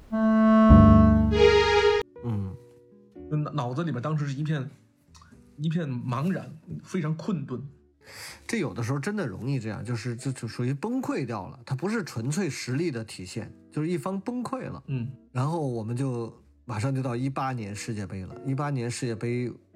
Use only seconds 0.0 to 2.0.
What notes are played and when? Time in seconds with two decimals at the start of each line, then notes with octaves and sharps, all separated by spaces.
0.13 A3
0.70 D2 G2
1.30 G#4 A#4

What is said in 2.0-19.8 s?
嗯，脑子里面当时是一片一片茫然，非常困顿。这有的时候真的容易这样，就是就就属于崩溃掉了，它不是纯粹实力的体现，就是一方崩溃了。嗯，然后我们就马上就到一八年世界杯了，一八年世界杯